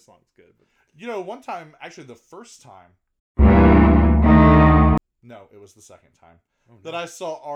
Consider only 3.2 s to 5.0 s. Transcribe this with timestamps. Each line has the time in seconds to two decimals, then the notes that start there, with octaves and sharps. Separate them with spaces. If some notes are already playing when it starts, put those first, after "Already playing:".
3.39 D2 G2 A#2 E3
4.20 D3 D#3 A3